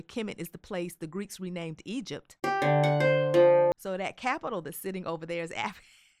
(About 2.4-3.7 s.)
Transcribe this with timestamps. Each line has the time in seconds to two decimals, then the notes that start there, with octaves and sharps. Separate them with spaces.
2.44 G4
2.62 D3
2.84 F#5
3.00 C5
3.34 F3